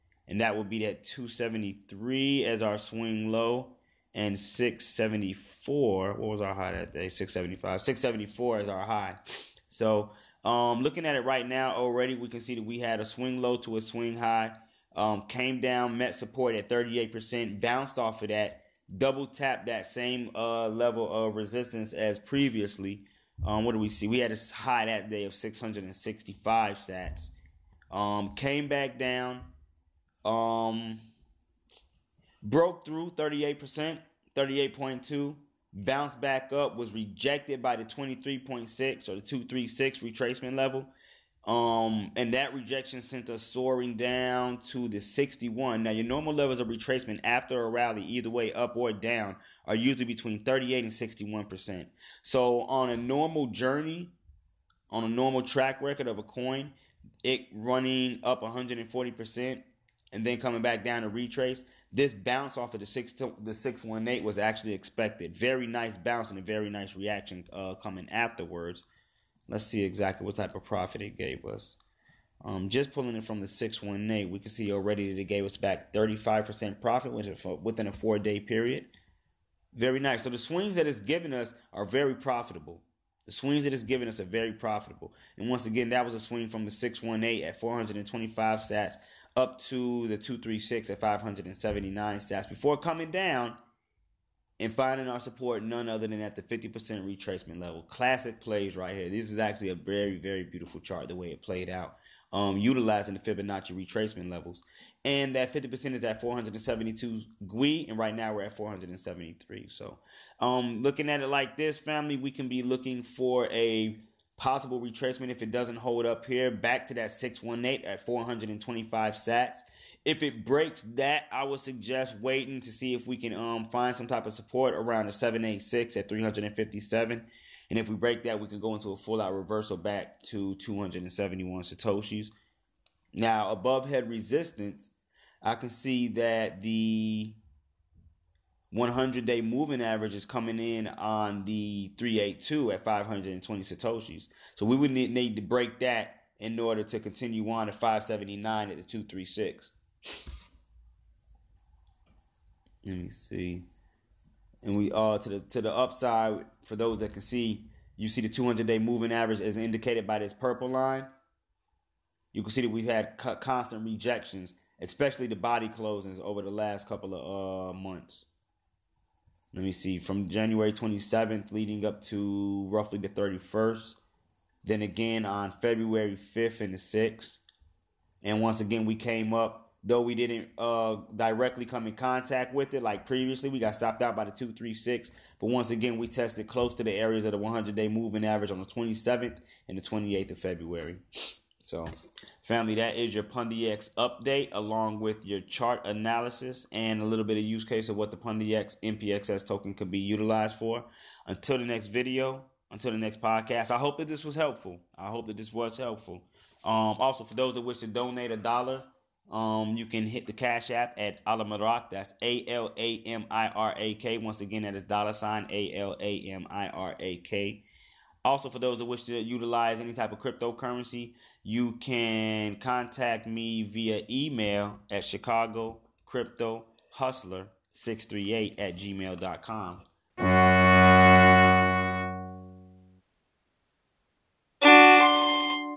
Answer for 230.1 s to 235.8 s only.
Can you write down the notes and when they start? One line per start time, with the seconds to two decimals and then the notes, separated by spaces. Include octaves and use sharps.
230.22 F#2 F#4
234.62 D4 F#4
235.01 C6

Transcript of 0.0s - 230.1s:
And that would be that 273 as our swing low and 674. What was our high that day? 675. 674 as our high. So, um, looking at it right now already, we can see that we had a swing low to a swing high. Um, came down, met support at 38%, bounced off of that, double tapped that same uh, level of resistance as previously um, what do we see? We had a high that day of 665 sats. Um, came back down. Um, broke through 38%, 38.2. Bounced back up, was rejected by the 23.6 or the 236 retracement level. Um, and that rejection sent us soaring down to the 61. Now, your normal levels of retracement after a rally, either way, up or down, are usually between 38 and 61%. So on a normal journey, on a normal track record of a coin, it running up 140% and then coming back down to retrace, this bounce off of the six the six one eight was actually expected. Very nice bounce and a very nice reaction uh, coming afterwards. Let's see exactly what type of profit it gave us. Um, just pulling it from the 618, we can see already that it gave us back 35% profit within a four day period. Very nice. So the swings that it's given us are very profitable. The swings that it's given us are very profitable. And once again, that was a swing from the 618 at 425 sats up to the 236 at 579 sats before coming down and finding our support none other than at the 50% retracement level. Classic plays right here. This is actually a very, very beautiful chart the way it played out um, utilizing the Fibonacci retracement levels. And that 50% is at 472 gwei, and right now we're at 473. So, um, looking at it like this, family, we can be looking for a possible retracement if it doesn't hold up here back to that 618 at 425 sats. If it breaks that, I would suggest waiting to see if we can um, find some type of support around the 786 at 357. And if we break that, we can go into a full out reversal back to 271 Satoshis. Now, above head resistance, I can see that the 100 day moving average is coming in on the 382 at 520 Satoshis. So we would need, need to break that in order to continue on to 579 at the 236. Let me see and we are to the to the upside for those that can see. You see the 200 day moving average as indicated by this purple line. You can see that we've had constant rejections, especially the body closings over the last couple of uh, months. Let me see from January 27th leading up to roughly the 31st. Then again on February 5th and the 6th. And once again, we came up though we didn't uh, directly come in contact with it like previously. We got stopped out by the 236. But once again, we tested close to the areas of the 100 day moving average on the 27th and the 28th of February. So, family, that is your PundiX update along with your chart analysis and a little bit of use case of what the PundiX NPXS token could be utilized for. Until the next video, until the next podcast, I hope that this was helpful. I hope that this was helpful. Um, also, for those that wish to donate a dollar, um, you can hit the Cash App at Alamirak. That's A L A M I R A K. Once again, that is dollar sign A L A M I R A K. Also, for those that wish to utilize any type of cryptocurrency, you can contact me via email at Chicago Crypto Hustler 638 at gmail.com.